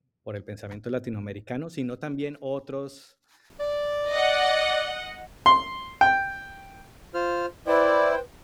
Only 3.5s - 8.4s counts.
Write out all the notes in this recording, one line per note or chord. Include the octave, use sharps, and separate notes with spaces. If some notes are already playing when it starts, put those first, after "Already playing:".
D5
D#5 F#5
C6
G5
F4 C5 F6
E4 B4 C5 D5 G5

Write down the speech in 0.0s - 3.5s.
por el pensamiento latinoamericano, sino también otros,